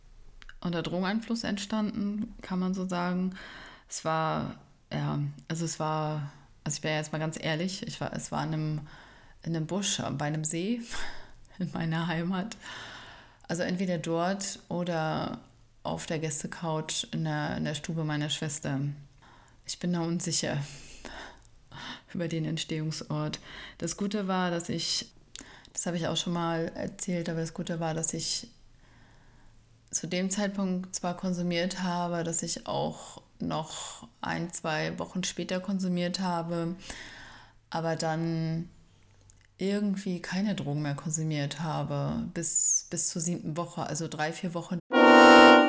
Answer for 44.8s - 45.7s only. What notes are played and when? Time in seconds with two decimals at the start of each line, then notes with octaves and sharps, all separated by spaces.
44.93 B3 C4 D4 E4 F#4 A#4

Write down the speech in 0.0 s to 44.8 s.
unter Drogeneinfluss entstanden, kann man so sagen. Es war, ja, also es war also ich wäre jetzt mal ganz ehrlich, ich war, es war in einem, in einem Busch bei einem See in meiner Heimat. Also entweder dort oder auf der Gästecouch in der, in der Stube meiner Schwester. Ich bin da unsicher über den Entstehungsort. Das Gute war, dass ich, das habe ich auch schon mal erzählt, aber das Gute war, dass ich zu dem Zeitpunkt zwar konsumiert habe, dass ich auch noch ein, zwei Wochen später konsumiert habe, aber dann irgendwie keine Drogen mehr konsumiert habe, bis, bis zur siebten Woche, also drei, vier Wochen